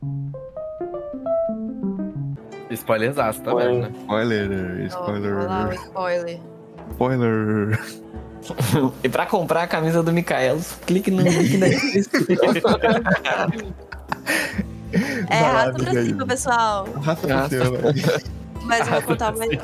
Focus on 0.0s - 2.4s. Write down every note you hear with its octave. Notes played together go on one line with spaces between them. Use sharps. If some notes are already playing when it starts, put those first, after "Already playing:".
C#3
C5
D#5
F4
D5
C4
E5
A3
C4
G3
D#4
C#3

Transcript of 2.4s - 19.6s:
Spoilerzaço também, Foi. né? Spoiler, Ó, Olha lá o spoiler. spoiler. Spoiler. E pra comprar a camisa do Micaelos, clique no link da descrição. É, rato pra cima, pessoal. Raça pra Raça. cima. Mas eu vou contar cima.